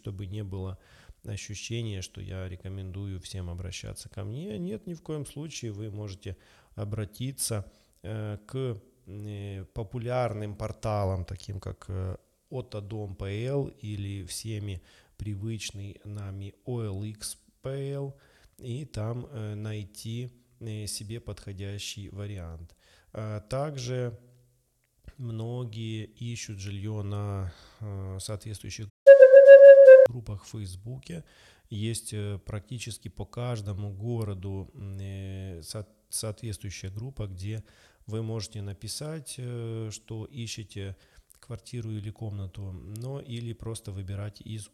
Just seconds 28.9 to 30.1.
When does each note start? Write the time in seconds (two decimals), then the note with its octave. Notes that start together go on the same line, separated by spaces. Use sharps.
29.07 C#5
29.20 C5
29.33 C#5
29.46 C#5
29.64 C#5
29.86 C5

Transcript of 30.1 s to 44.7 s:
группах в Фейсбуке. Есть практически по каждому городу соответствующая группа, где вы можете написать, что ищете квартиру или комнату, но или просто выбирать из